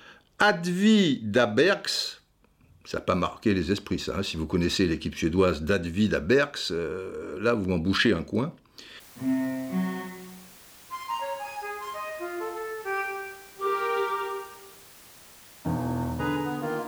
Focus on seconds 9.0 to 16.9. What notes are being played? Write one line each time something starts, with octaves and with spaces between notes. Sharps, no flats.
C3
F#3
C6
A#5
C#5
G#5
G#4
C6
D#5
F4
A4
A4
G4
G4 A#4 D6
E1 E2 D#4
D3 G#4 B4 A#5
B3
D#3 A#3 F4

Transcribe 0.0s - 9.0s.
Advi Dabergs, ça n'a pas marqué les esprits, ça. Hein. Si vous connaissez l'équipe suédoise d'Advid à Berks, euh, là, vous m'en bouchez un coin.